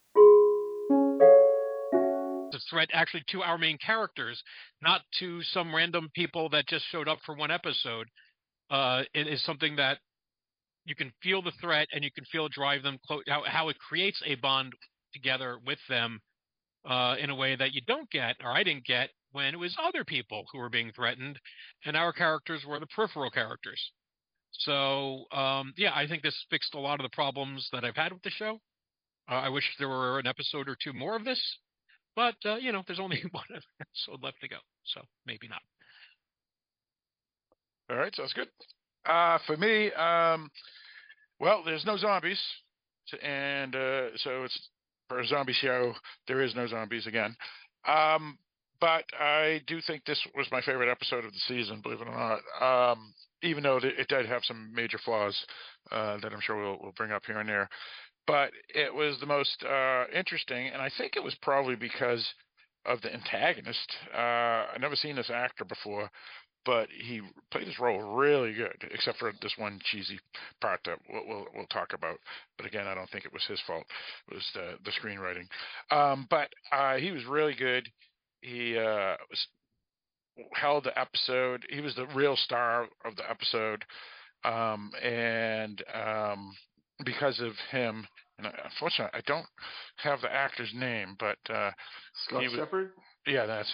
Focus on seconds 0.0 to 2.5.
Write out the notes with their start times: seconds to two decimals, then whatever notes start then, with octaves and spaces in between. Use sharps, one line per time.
0.15 F4 G#4 C6
0.90 C#4
1.20 A4 C#5 F5 F#5
1.92 C#4 F#4 E5